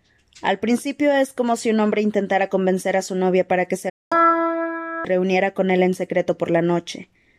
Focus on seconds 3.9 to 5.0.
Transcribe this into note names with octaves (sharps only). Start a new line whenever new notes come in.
E4